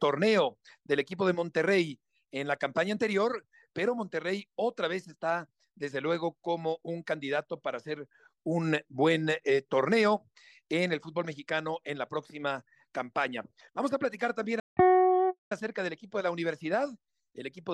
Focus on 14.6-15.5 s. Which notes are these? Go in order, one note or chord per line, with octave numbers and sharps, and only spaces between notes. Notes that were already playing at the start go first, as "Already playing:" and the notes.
F#4